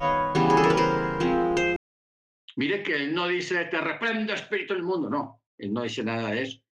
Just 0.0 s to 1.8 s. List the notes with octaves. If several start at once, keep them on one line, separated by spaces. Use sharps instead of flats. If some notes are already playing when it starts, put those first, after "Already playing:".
Already playing: D#3 G3 B3 B4 C#5 D#5 F5
C#3 E3 G3 B3
G#4
A4
A#4
B4
A#4 C5
F3 G#3 C4
C5